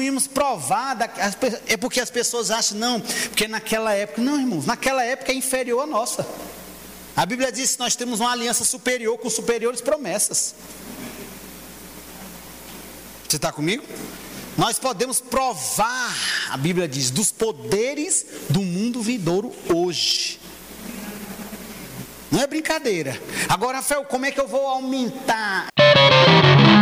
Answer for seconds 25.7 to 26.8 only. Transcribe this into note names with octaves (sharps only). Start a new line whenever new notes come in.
C#3 D5
C#3 C#5
C#3 C5
F#4
E3 G4
C#3 F#4
G#3
E4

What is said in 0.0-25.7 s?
íamos provar, é porque as pessoas acham, não, porque naquela época, não, irmãos, naquela época é inferior à nossa. A Bíblia diz que nós temos uma aliança superior com superiores promessas. Você está comigo? Nós podemos provar, a Bíblia diz, dos poderes do mundo vindouro hoje. Não é brincadeira. Agora, Rafael, como é que eu vou aumentar